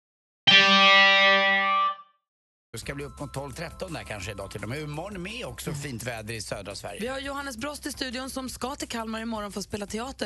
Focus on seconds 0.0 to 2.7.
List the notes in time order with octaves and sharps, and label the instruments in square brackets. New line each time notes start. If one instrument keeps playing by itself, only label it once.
[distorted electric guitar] D5 G5